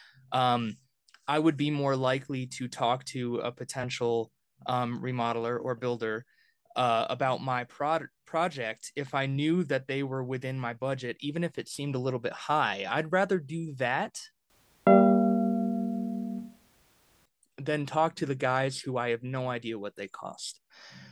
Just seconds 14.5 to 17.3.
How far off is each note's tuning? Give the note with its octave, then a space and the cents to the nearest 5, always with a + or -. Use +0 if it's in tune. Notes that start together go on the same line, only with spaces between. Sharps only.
G3 +0 A#3 +25 F5 -40